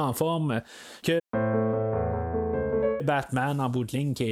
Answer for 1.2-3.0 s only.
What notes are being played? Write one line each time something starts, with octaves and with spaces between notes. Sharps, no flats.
A2 C5
A3
A2
E2
E2
A3
C#2 C5
A3
C#5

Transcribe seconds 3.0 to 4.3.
Batman en bout de ligne, qui